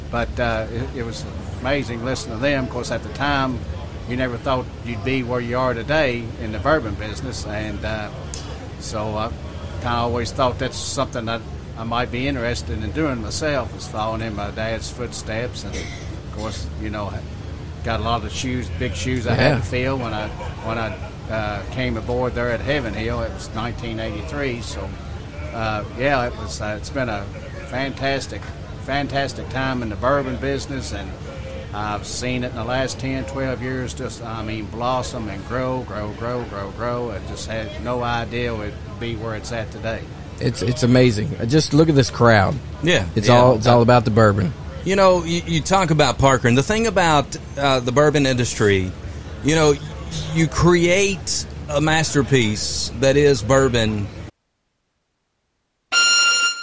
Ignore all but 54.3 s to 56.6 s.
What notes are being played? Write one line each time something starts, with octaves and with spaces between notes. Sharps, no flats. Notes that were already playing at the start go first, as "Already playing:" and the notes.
F6